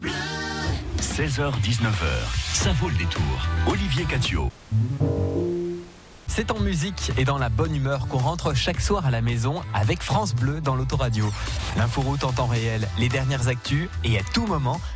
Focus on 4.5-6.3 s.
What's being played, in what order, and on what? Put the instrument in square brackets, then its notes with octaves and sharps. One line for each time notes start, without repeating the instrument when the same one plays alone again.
[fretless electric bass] A2
B2
C#3
[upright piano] F#1 [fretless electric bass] B2 D3
[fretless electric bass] F#2
[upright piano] F3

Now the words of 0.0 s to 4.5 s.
16h-19h, ça vaut le détour. Olivier Catio.